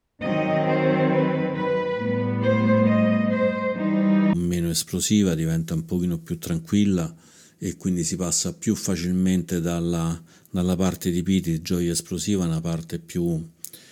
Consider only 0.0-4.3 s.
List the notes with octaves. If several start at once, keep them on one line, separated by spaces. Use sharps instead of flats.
D#3 F#3 C4 D#5
C5
B4
B4
A2 G3 B3
C5
D#5
C5
E3 G3 D#4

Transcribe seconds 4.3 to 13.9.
meno esplosiva, diventa un pochino più tranquilla e quindi si passa più facilmente dalla, dalla parte di piti, gioia esplosiva, a una parte più,